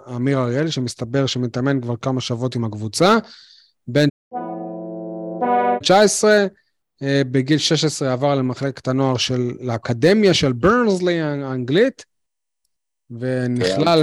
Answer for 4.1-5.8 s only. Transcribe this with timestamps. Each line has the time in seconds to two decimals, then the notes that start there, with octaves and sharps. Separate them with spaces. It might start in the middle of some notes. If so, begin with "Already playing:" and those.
4.32 A2 F3 B3
5.40 B2 G3 B3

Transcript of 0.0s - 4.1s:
אמיר אריאל, שמסתבר שמתאמן כבר כמה שבועות עם הקבוצה, בן